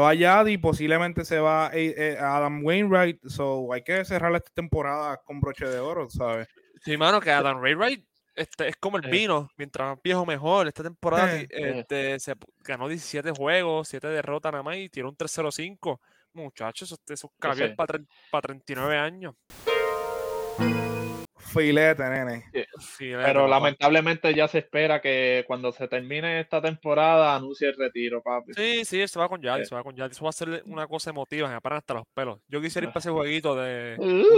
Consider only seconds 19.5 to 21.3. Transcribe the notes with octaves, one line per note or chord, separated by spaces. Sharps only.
A4 A#4 C5 D#5 F5
A2 E3 A#3 B4 D#7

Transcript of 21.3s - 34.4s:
Filete, nene. Filete, Pero papá. lamentablemente ya se espera que cuando se termine esta temporada anuncie el retiro, papi. Sí, sí, se va con Yadi, Eh. se va con Yadi. Eso va a ser una cosa emotiva, me paran hasta los pelos. Yo quisiera ir para ese jueguito de Uh.